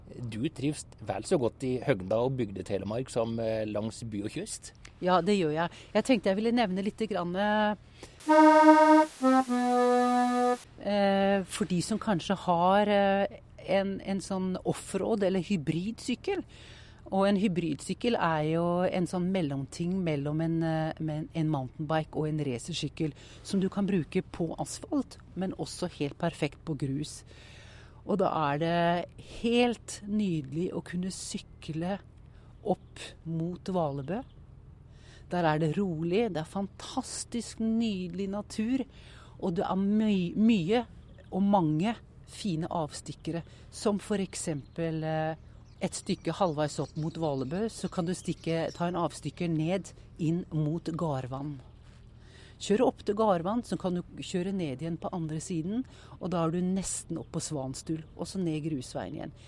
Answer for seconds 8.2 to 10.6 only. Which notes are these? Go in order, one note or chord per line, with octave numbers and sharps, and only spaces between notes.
D#4
C4
B3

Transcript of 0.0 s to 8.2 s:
du trives vel så godt i Høgda og Bygde-Telemark som uh, langs by og kyst? Ja, det gjør jeg. Jeg tenkte jeg ville nevne litt grann,